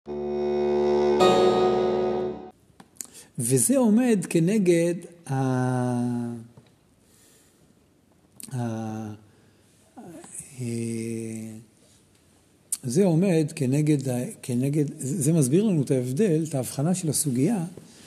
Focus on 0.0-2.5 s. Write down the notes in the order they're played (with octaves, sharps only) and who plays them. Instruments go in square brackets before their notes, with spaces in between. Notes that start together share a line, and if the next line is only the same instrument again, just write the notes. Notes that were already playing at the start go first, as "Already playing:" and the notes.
[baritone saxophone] D2
[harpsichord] C2 F#3 D#5